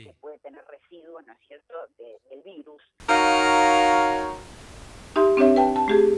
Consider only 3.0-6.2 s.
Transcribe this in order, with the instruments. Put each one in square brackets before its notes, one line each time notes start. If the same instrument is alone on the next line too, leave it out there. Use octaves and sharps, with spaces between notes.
[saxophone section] D#4 F4 F#4 A#4 C#5 F5
[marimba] D#4 G4 E5 C6
C4 D4 G4 C#5 E5
B4 G5 A5
A5
A3 G4 G#4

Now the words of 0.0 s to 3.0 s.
que puede tener residuos, ¿no es cierto?, de- del virus.